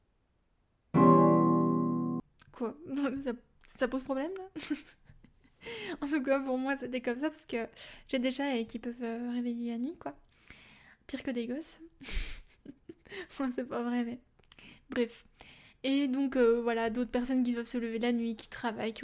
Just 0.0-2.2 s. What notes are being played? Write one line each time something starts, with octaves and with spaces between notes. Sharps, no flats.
B2 E3 G3 C#4 C6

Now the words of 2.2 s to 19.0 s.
Quoi? Ça, pose problème là? En tout cas, pour moi, c'était comme ça parce que j'ai des chats qui peuvent euh, réveiller la nuit, quoi. Que des gosses. Moi, c'est pas vrai, mais. Bref. Et donc, euh, voilà, d'autres personnes qui doivent se lever la nuit, qui travaillent, qui